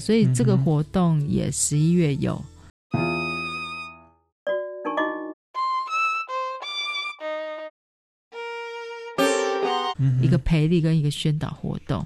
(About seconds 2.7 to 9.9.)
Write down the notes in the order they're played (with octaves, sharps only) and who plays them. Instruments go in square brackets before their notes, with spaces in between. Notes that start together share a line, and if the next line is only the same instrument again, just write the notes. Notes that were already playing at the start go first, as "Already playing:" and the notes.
[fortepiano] E2 F4 [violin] D#6
[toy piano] F#4 D5
D4 D#4 A#4 G#5 C#6
D#4 E4 F#4 D#5 D6
[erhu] C6
E6
C5
D6
D#4
[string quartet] A#4
[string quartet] C4 A4 A#4 [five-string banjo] C#4 [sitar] G4
[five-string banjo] B3 G#4 [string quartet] F#5 A#5 C6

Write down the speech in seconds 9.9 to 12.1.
一个培力跟一个宣导活动。